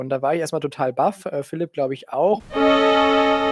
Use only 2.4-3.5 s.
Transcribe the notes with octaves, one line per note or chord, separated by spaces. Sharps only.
C#4 A4 D#5